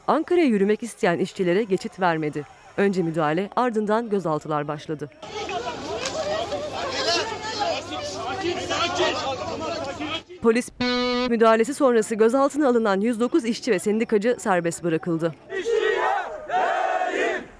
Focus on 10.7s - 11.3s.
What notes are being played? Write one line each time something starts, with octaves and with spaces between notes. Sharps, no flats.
B3